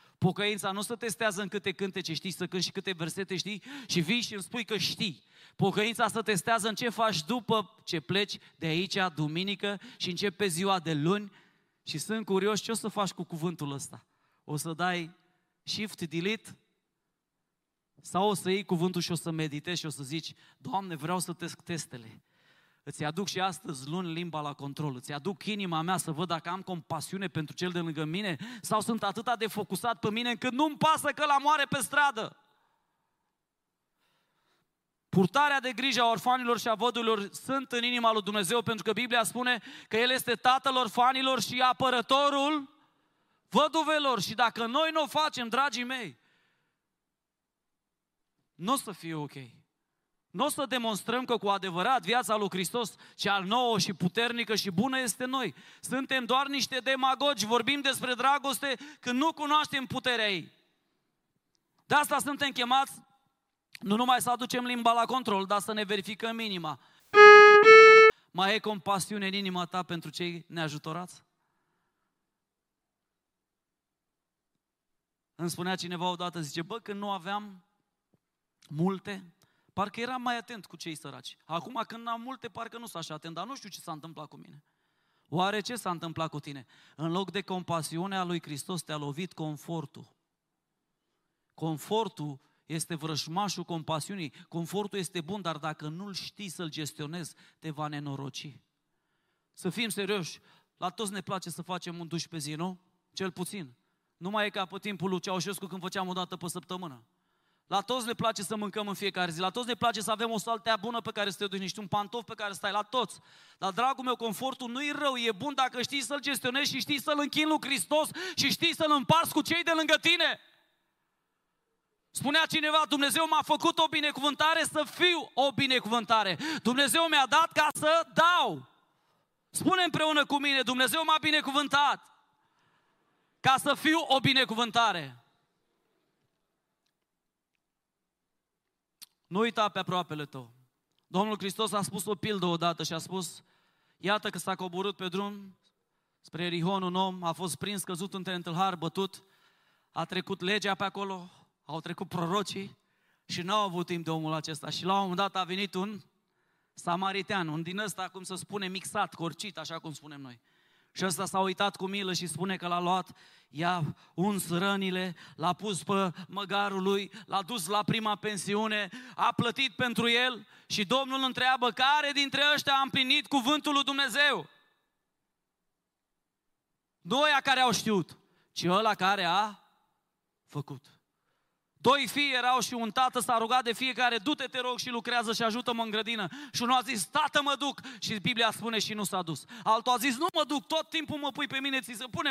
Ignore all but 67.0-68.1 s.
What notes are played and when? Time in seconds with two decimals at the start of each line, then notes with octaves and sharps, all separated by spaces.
67.16 G#4
67.65 A4